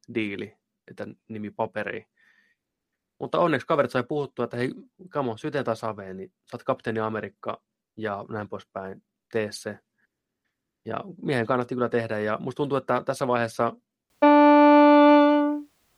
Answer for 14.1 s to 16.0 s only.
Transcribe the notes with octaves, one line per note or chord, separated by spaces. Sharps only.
D4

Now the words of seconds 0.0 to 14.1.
diili, että nimi paperi. Mutta onneksi kaverit sai puhuttua, että hei, kamo, sytetä saveen, niin sä oot kapteeni Amerikka ja näin poispäin, tee se. Ja miehen kannatti kyllä tehdä, ja musta tuntuu, että tässä vaiheessa